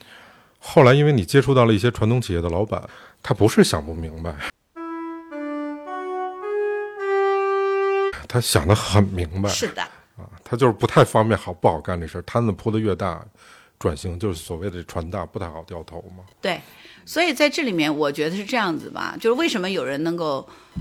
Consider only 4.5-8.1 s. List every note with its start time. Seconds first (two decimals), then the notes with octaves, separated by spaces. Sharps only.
4.77 E4
5.32 D4
5.87 F#4
6.43 G#4
6.98 G4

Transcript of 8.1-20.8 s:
他想得很明白。是的，啊，他就是不太方便好不好干这事儿，摊子铺的越大，转型就是所谓的船大不太好掉头嘛。对。所以在这里面，我觉得是这样子吧，就是为什么有人能够，